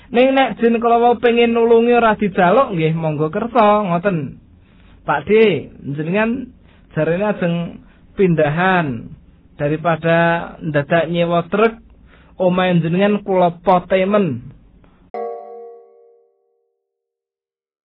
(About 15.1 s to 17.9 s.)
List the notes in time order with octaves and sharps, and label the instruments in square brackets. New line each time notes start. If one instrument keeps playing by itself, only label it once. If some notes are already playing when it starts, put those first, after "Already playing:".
[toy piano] G4 A#4 D5 F5 F#5 A#5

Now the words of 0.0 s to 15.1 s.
Ning nek jin kala wau pengin nulungi ora dijaluk nggih monggo kersa ngoten. Pak D, jenengan jarene ajeng pindahan daripada ndadak nyewa truk omahe jenengan kula potemen.